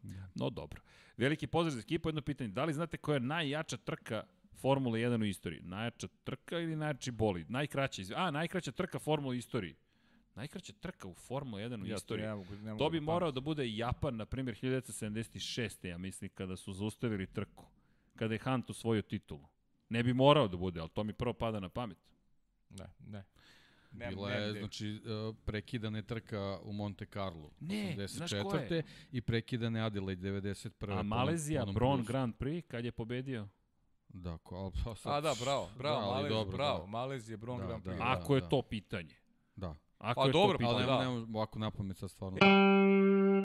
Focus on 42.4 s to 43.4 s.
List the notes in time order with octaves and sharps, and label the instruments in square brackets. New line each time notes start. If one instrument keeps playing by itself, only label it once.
[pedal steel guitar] G3